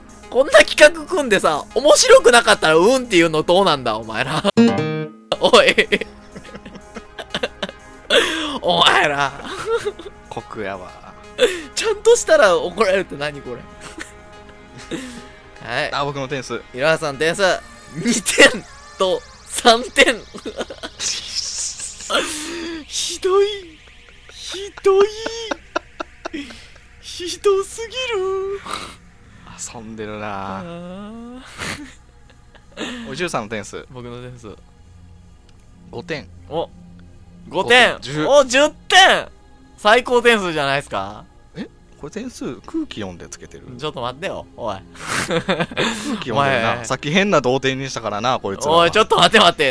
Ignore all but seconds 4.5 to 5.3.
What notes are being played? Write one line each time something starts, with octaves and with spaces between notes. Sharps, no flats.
A#3
G2
D#3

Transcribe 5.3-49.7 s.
おい。お前ら。酷やわ。ちゃんとしたら怒られるって何これ？はい。あ僕の点数。いろはさん点数 2点 と3点。ひどい。ひどい。ひどすぎる。遊んでるあなー。おじゅうさんの点数。僕の点数。5点。お 5点。10お10点。最高点数じゃないですかこれ点数空気読んでつけてる？ちょっと待ってよおい。空気読んでな。さっき変な同点にしたからなこいつおいちょっと待って待って。